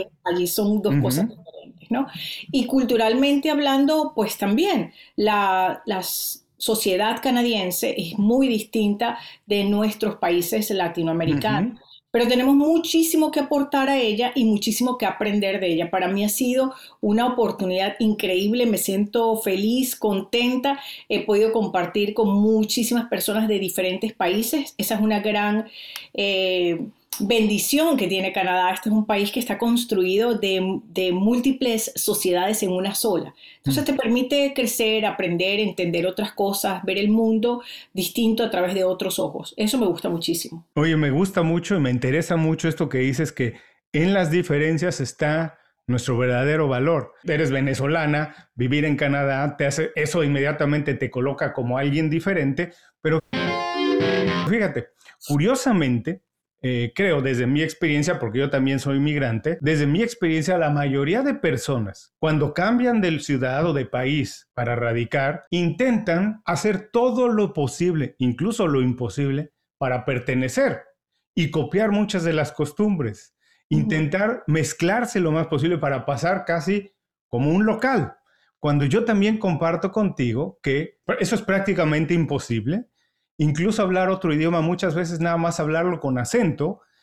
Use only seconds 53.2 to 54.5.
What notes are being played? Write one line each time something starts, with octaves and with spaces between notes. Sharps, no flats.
F3 C4 G#4 C#5
F4 A4 G#5
D4 F#4 F5
G4 G#4 B4
F#3 E4
F2 C6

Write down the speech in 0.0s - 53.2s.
allí son dos cosas diferentes, ¿no? Y culturalmente hablando, pues también la, sociedad canadiense es muy distinta de nuestros países latinoamericanos pero tenemos muchísimo que aportar a ella y muchísimo que aprender de ella. Para mí ha sido una oportunidad increíble, me siento feliz, contenta, he podido compartir con muchísimas personas de diferentes países, esa es una gran... Eh, bendición que tiene Canadá. Este es un país que está construido de, múltiples sociedades en una sola. Entonces mm. te permite crecer, aprender, entender otras cosas, ver el mundo distinto a través de otros ojos. Eso me gusta muchísimo. Oye, me gusta mucho y me interesa mucho esto que dices que en las diferencias está nuestro verdadero valor. Eres venezolana, vivir en Canadá te hace eso inmediatamente te coloca como alguien diferente, pero